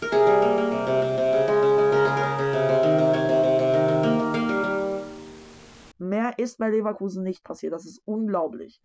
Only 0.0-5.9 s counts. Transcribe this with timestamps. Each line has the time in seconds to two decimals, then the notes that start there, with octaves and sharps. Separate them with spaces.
0.02 A#4
0.12 C3 G#4
0.27 G3
0.42 A#3
0.58 A#3
0.71 C3
0.87 C3
1.02 C3
1.18 C3
1.33 C#3
1.48 G#3
1.63 C#3
1.78 G#3
1.92 C#3 A#4
2.05 C#3 G#4
2.17 A#4
2.23 C#3
2.39 C#3
2.53 C3
2.69 C3
2.83 D#3
2.98 C3
3.13 C3 C#5
3.29 C3
3.43 C3
3.59 C3
3.74 D#3
3.88 D#3
4.03 A#3
4.20 D#3
4.34 A#3 F5
4.49 G3
4.64 G3